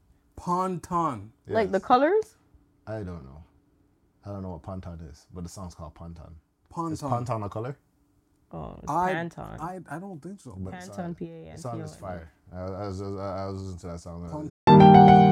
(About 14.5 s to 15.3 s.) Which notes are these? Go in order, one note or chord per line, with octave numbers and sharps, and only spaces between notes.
G2 D#3 G3 A#3 A5
G5
F#5
F#5